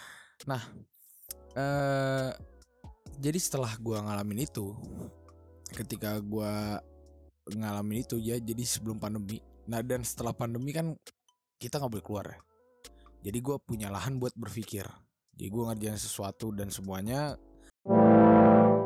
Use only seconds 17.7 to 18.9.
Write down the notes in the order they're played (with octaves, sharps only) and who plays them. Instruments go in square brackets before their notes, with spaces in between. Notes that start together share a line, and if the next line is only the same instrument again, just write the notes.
[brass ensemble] A2 E3 F3 G3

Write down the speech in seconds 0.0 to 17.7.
Nah uh, jadi setelah gue ngalamin itu ketika gue ngalamin itu ya jadi sebelum pandemi. Nah dan setelah pandemi kan kita nggak boleh keluar ya jadi gue punya lahan buat berpikir. Jadi gue ngerjain sesuatu dan semuanya